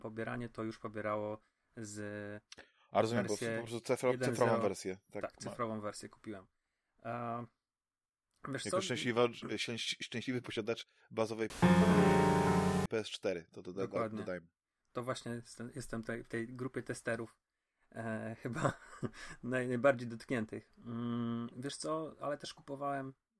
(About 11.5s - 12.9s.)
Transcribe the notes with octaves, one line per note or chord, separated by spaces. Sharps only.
F#2 F3
A3
D3 G#3
G3
F#3
D3
F#2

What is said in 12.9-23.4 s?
PS4, to doda, Dokładnie. dodajmy. To właśnie jestem, jestem w tej grupie testerów e, chyba naj, najbardziej dotkniętych. Mm, wiesz co, ale też kupowałem